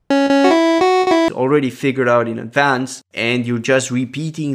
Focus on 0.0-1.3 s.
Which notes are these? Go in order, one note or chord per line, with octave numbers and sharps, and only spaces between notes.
C#4
C#4
F#4
E4
F#4
F#4
E4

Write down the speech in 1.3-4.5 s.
already figured out in advance and you're just repeating